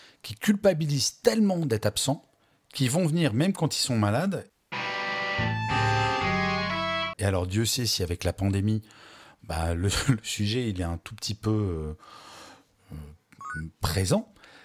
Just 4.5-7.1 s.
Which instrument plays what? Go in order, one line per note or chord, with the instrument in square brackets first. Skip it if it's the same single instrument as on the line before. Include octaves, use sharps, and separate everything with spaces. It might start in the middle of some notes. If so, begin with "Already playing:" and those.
[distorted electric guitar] B2 G3 [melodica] A#5
[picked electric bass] A2 E3 A3 [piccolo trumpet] A5
[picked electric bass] C#2 A2 [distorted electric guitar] F#2 C4 [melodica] G4 G#4
[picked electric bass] G1 F#3 [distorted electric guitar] G#3 [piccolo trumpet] C#6
[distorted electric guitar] E4 [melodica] E5 B5